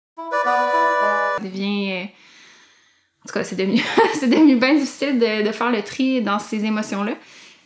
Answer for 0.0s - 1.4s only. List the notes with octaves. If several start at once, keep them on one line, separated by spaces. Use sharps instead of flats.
E4
B4 D5
B3 B4 D5
E4
G#3